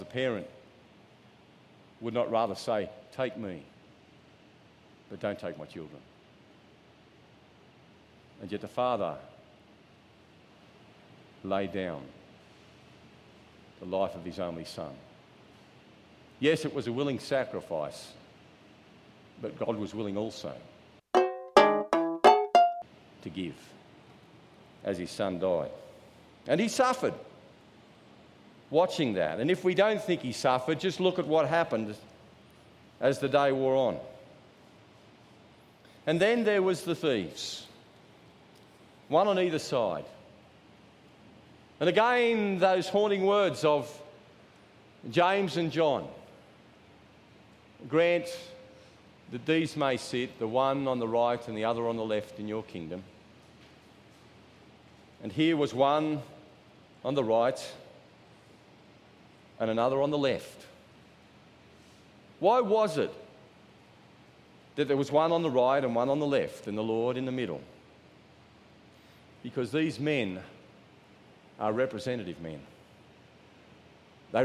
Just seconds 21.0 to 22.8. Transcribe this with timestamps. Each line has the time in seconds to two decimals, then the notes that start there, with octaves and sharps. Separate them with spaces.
21.15 F#4 C5
21.57 D#3 G#3 D4
21.93 E3
22.24 G#4 F#5 A5
22.55 F5